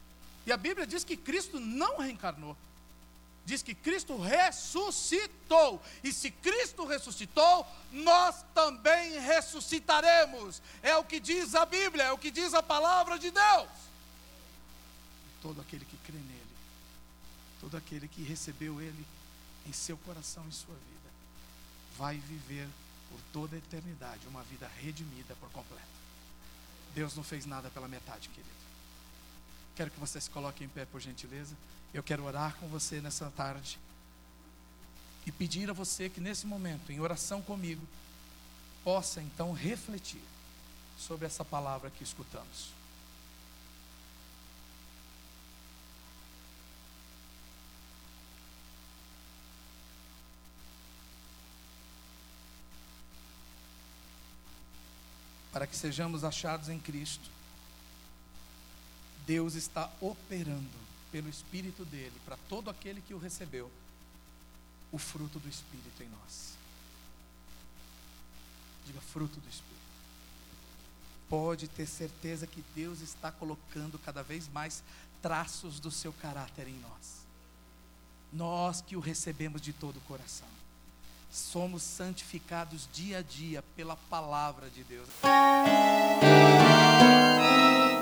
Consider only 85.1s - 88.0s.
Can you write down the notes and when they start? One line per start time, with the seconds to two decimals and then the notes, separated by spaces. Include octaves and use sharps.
85.23 C#4 C#5 G5 A#6
85.65 G#3 D4 E5
86.21 D3 G#3 D#4 G4 B4 E5 F#5 D6
86.60 D#3 G3 A#3 F#4 A4 C6 F6 G6
87.00 D#3 B3 C#5
87.38 C4 E5 A#5 D#6 E6